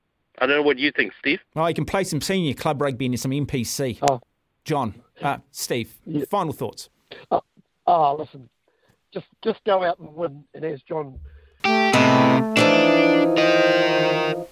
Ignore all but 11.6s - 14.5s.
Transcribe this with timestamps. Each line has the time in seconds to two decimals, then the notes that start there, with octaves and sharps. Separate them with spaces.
11.65 A3 G4
11.93 A2 C3 G#3 A3 B3
12.57 E3 F3 D4 D#4
13.38 A#4 C5 D#5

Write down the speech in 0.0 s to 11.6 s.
I don't know what you think, Steve. Oh, he can play some senior club rugby and some NPC. Oh. John, uh, Steve, yeah. final thoughts. Uh, oh, listen, just just go out and win, and as John